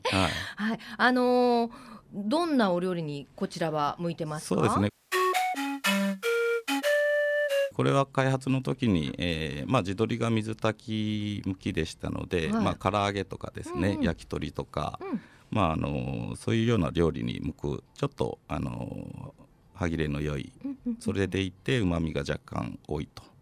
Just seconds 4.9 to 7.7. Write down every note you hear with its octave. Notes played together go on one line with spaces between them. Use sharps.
F#4
F#5
C#4
G3
A#4
C#4
D5
C#5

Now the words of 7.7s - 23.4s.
これは開発の時に、えーまあ、地鶏が水炊き向きでしたので、はい、まあ唐揚げとかですね、うんうん、焼き鳥とか、うん、まあ、あのそういうような料理に向くちょっとあの歯切れの良い、それでいてうまみが若干多いと